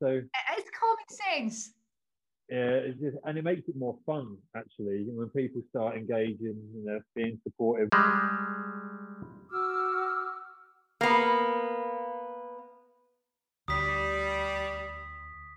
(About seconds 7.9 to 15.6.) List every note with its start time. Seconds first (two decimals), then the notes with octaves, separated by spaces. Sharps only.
7.92 G3 G#3
9.51 F#4 D6 E6 F6
11.01 A#3 B3
13.68 D2 G3 D#6 B6